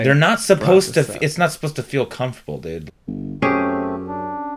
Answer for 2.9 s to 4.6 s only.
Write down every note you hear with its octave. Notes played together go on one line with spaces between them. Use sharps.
G1
F#2 A3 C4 C#4 G4 G#4
D4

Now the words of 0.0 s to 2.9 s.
They're not supposed to. this f up. It's not supposed to feel comfortable, dude.